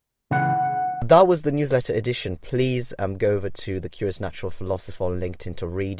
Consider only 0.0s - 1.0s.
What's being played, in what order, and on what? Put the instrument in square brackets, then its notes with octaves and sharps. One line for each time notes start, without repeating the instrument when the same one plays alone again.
[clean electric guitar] C#2 C#3 E3 F#5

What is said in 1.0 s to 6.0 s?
that was the newsletter edition. Please um, go over to the Curious Natural Philosopher on LinkedIn to read